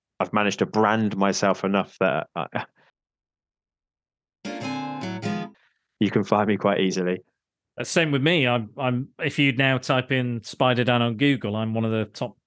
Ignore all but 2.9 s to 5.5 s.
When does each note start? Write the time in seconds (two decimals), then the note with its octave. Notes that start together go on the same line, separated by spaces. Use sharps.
4.45 A#3 C#4 D4 F4 A4
4.60 A#2 D3 C4 F#4 C5 G#5
5.01 A2 F#3
5.22 D#3 F3 G#3 B3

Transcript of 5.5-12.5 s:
you can find me quite easily. Same with me. I'm. I'm. If you'd now type in Spider Dan on Google, I'm one of the top